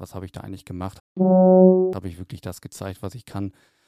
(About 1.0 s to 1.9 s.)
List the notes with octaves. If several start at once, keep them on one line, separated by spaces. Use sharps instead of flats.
F#3